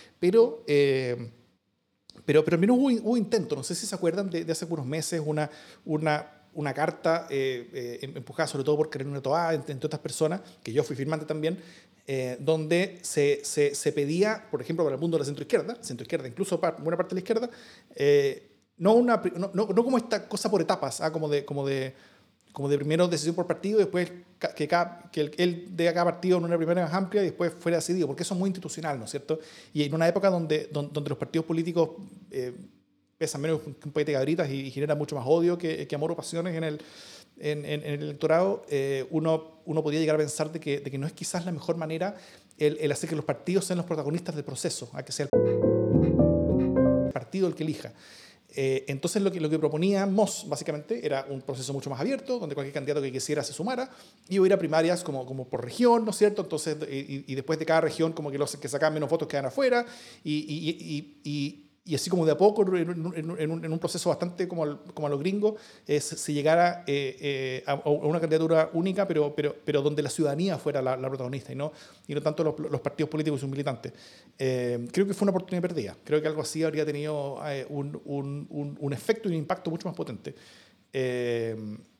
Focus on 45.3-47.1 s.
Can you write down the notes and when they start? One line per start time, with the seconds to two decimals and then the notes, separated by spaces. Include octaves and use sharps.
45.33 A2 F#3 A3 B4
45.62 A2 F#3 A3 C5
45.90 E2 D3 F#3
46.18 E2 D3 F#3 D5
46.48 C3 F#3 C4
46.76 C3 F#3 C4 C5
46.85 D5
46.95 C5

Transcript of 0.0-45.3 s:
pero, eh, pero, pero al menos hubo, hubo intento, no sé si se acuerdan de, de hace unos meses una, una, una carta empujada sobre todo por Karen Toá, entre, entre otras personas, que yo fui firmante también, eh, donde se, se, pedía, por ejemplo, para el mundo de la centroizquierda, centroizquierda, incluso buena parte de la izquierda, eh, no, una, no, no, como esta cosa por etapas, ¿ah? como, de, como, de, como de primero decisión por partido, después que, cada, que él de cada partido en una primera más amplia y después fuera decidido, porque eso es muy institucional, ¿no es cierto? Y en una época donde, donde, los partidos políticos pesan menos que un paquete de cabritas y, y generan mucho más odio que, que amor o pasiones en el en, el electorado, eh, uno, uno podría llegar a pensar de que, de que, no es quizás la mejor manera el, el, hacer que los partidos sean los protagonistas del proceso, a que sea el